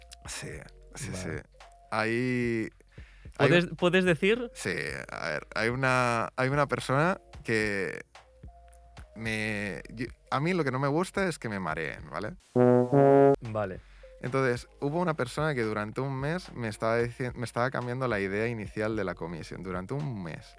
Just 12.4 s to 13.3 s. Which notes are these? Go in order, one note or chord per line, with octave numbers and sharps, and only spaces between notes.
B2
C#3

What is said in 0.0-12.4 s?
Sí, sí, Vale. sí. Ahí... hay ¿Puedes, ¿Puedes decir? Sí, a ver, hay una, hay una persona que me... yo- a mí lo que no me gusta es que me mareen, ¿vale?